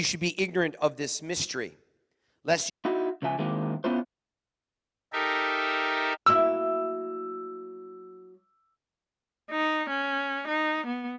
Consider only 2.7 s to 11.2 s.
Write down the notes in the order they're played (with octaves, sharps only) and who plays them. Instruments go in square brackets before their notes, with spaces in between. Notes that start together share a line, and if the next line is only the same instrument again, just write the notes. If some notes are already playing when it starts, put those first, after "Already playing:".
[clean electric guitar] D#4 E4 F#4
C#2 C#3 F3 E5 G#5
D#3 G#3 A#3 C4 E4 G4
B3 C#4 E4 F4 C5
[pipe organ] D#4 G4 A4 A#4 E5
[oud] F#3 A#3 E4 [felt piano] E6
[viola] D#4
C#4
D#4
B3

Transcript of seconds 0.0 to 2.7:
should be ignorant of this mystery, lest